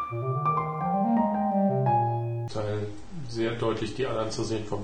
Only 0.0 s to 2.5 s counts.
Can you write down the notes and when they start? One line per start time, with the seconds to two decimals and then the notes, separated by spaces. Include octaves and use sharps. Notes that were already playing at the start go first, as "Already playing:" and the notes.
Already playing: D6
0.11 A#2
0.22 C3
0.34 D3
0.45 D#3 D6
0.57 C6
0.81 F3 G5
0.93 G3
1.04 A#3
1.16 G#3 A#5
1.34 G5
1.51 G3
1.69 C3
1.86 A#2 G#5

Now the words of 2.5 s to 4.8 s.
Teil sehr deutlich die Adern zu sehen vom